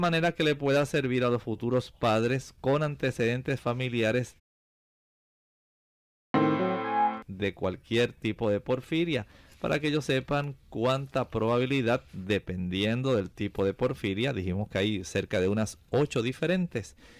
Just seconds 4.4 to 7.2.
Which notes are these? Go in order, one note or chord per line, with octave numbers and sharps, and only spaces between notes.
A2 D#3 C4
F#3
G#5